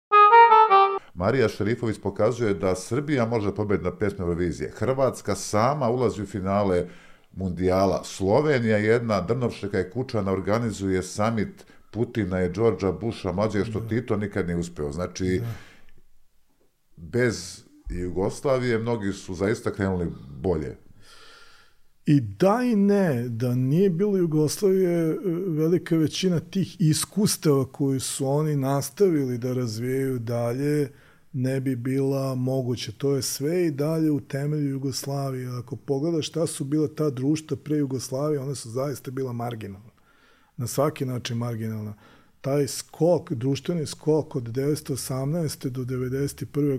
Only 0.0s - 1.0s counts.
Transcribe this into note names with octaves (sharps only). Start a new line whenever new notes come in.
G#4
A#4
A4
G4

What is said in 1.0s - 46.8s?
Marija Šerifović pokazuje da Srbija može pobediti na pesme Eurovizije. Hrvatska sama ulazi u finale mundijala. Slovenija jedna, Drnovšeka i Kučana organizuje samit Putina i Đorđa Buša mlađe, što da. Tito nikad nije uspeo. Znači, da. bez Jugoslavije mnogi su zaista krenuli bolje. I da i ne, da nije bilo Jugoslavije, velika većina tih iskustava koji su oni nastavili da razvijaju dalje, ne bi bila moguće. To je sve i dalje u temelju Jugoslavije. Ako pogledaš šta su bila ta društva pre Jugoslavije, one su zaista bila marginalna. Na svaki način marginalna. Taj skok, društveni skok od 1918. do 1991.